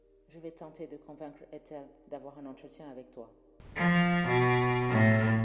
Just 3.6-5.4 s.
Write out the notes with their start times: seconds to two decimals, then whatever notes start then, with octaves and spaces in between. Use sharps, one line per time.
3.76 F3
4.27 B2
4.89 A2